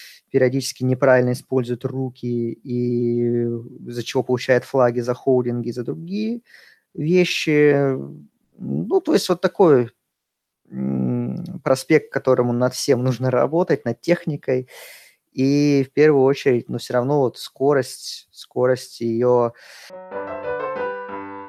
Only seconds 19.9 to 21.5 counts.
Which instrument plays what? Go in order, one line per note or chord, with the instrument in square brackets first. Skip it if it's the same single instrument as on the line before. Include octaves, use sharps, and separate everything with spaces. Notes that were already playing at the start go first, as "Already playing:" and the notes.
Already playing: [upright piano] F#3
G2 B4 D5
C5 E5
D3 B4 D5
A4 C5
G3 G4 B4
G2